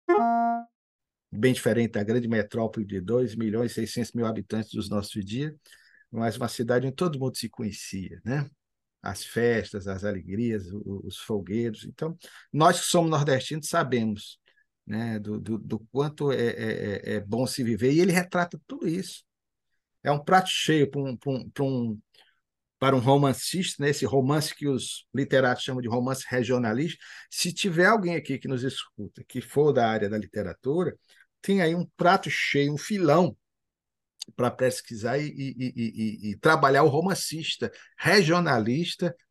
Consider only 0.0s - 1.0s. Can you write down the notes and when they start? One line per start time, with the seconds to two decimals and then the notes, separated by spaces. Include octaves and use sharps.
0.09 F4
0.14 G#4
0.19 A#3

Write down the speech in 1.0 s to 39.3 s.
bem diferente da grande metrópole de 2 milhões e 600 mil habitantes dos nossos dias, mas uma cidade onde todo mundo se conhecia, né? As festas, as alegrias, os, os folguedos. Então, nós que somos nordestinos sabemos né, do, do, do quanto é, é, é, é bom se viver, e ele retrata tudo isso. É um prato cheio para um, um, um, para um romancista, né, esse romance que os literatos chamam de romance regionalista, se tiver alguém aqui que nos escuta, que for da área da literatura, tem aí um prato cheio, um filão para pesquisar e, e, e, e, trabalhar o romancista regionalista